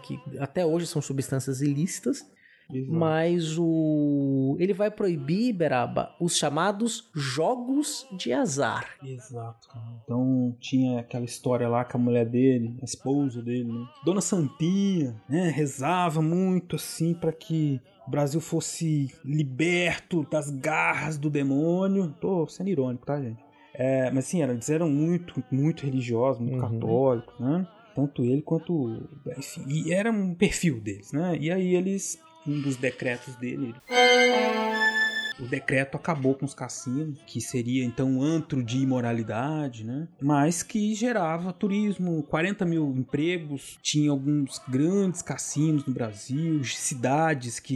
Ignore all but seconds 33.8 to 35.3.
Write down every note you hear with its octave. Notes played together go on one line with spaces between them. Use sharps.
B3 F#5 G6 C7
A3
A6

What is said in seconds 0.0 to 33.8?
Que até hoje são substâncias ilícitas. Exato. Mas o. Ele vai proibir, Beraba, os chamados jogos de azar. Exato. Então tinha aquela história lá com a mulher dele, a esposa dele, né? Dona Santinha, né? Rezava muito assim para que o Brasil fosse liberto das garras do demônio. Tô sendo irônico, tá, gente? É, mas sim, eles eram muito, muito religiosos, muito uhum. católicos, né? Tanto ele quanto. Enfim, e era um perfil deles, né? E aí eles um dos decretos dele.